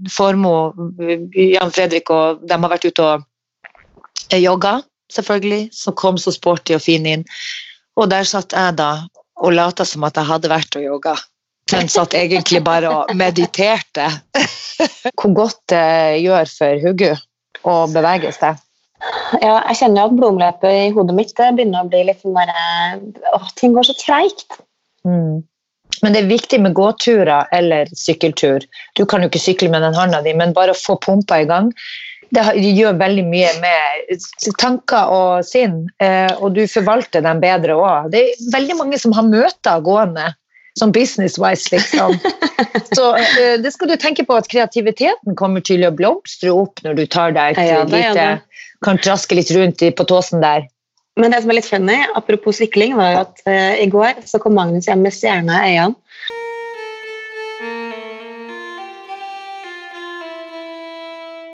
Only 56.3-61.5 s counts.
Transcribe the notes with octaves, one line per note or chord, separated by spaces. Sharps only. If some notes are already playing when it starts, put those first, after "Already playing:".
Already playing: A#4
A4
A4
A4
A#3
A3
A#3
F4
G4
G4
F4
F4
E4
E4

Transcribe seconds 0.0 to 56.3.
Formoe, Jan Fredrik, og de har vært ute og eh, jogga, selvfølgelig. Så kom så sporty og fin inn. Og der satt jeg da og lata som at jeg hadde vært og jogga. Men satt egentlig bare og mediterte. Hvor godt det gjør for hodet å bevege seg. Ja, jeg kjenner jo at blodomløpet i hodet mitt begynner å bli litt sånn bare, Åh, ting går så treigt. Mm. Men det er viktig med gåturer eller sykkeltur. Du kan jo ikke sykle med den hånda di, men bare å få pumpa i gang. Det gjør veldig mye med tanker og sinn, eh, og du forvalter dem bedre òg. Det er veldig mange som har møter gående, sånn business-wise, liksom. Så eh, det skal du tenke på at kreativiteten kommer til å blomstre opp når du tar deg et Ja, lite. Kan traske litt rundt på tåsen der. Men det som er litt funny, apropos sykling, var jo at eh, i går så kom Magnus hjem med stjerna i øynene.